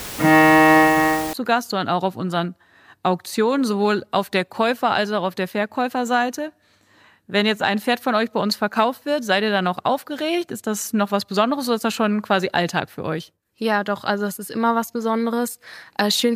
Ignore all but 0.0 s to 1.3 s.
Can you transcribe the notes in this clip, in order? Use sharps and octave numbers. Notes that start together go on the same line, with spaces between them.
D#3